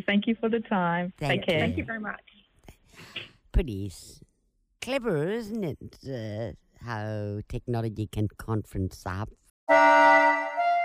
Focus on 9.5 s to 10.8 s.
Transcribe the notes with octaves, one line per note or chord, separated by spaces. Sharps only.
D4 E5 G5 A#5
F5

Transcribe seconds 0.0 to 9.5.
Thank you for the time. Thank Take care. Thank you very much. Pretty clever, isn't it? Uh, how technology can conference up,